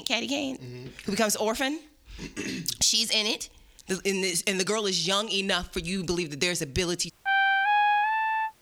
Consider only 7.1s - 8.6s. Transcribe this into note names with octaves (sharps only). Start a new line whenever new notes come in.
G5
G#5
A5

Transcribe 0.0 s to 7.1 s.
Kathy Kane, who becomes orphan. She's in it. In this, and the girl is young enough for you to believe that there's ability